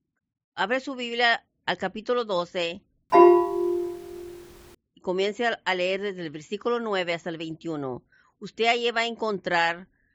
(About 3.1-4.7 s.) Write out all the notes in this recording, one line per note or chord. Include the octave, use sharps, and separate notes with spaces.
F4 G4 F5 A5 B5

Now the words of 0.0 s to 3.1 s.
abre su Biblia al capítulo 12 y